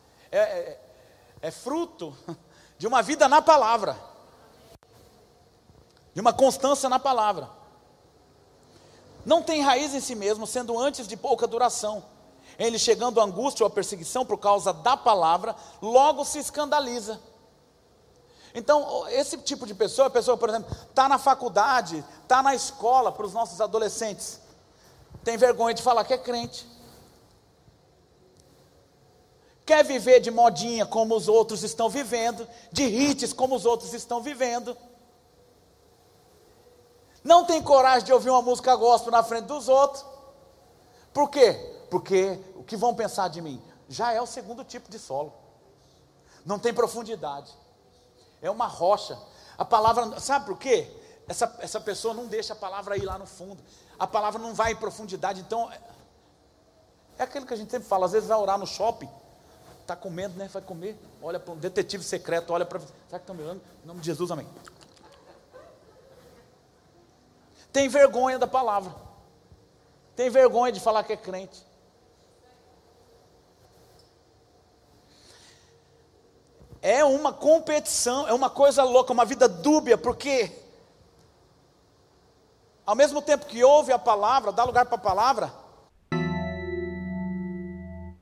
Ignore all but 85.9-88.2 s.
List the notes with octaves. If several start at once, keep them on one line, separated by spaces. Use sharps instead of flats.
E2 F#3 F4 E5 A5 B6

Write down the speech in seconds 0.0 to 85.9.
é, é, é fruto de uma vida na palavra, de uma constância na palavra. Não tem raiz em si mesmo, sendo antes de pouca duração. Ele chegando à angústia ou à perseguição por causa da palavra, logo se escandaliza. Então, esse tipo de pessoa, a pessoa, por exemplo, está na faculdade, está na escola para os nossos adolescentes, tem vergonha de falar que é crente. Quer viver de modinha como os outros estão vivendo, de hits como os outros estão vivendo. Não tem coragem de ouvir uma música gospel na frente dos outros. Por quê? Porque o que vão pensar de mim? Já é o segundo tipo de solo. Não tem profundidade. É uma rocha. A palavra, sabe por quê? Essa, essa pessoa não deixa a palavra ir lá no fundo. A palavra não vai em profundidade. Então, é, é aquilo que a gente sempre fala. Às vezes vai orar no shopping. Está comendo, né? Vai comer. Olha para um detetive secreto. Olha para. Será que estão me olhando? Em nome de Jesus, amém. Tem vergonha da palavra. Tem vergonha de falar que é crente. É uma competição, é uma coisa louca, uma vida dúbia, porque ao mesmo tempo que ouve a palavra, dá lugar para a palavra,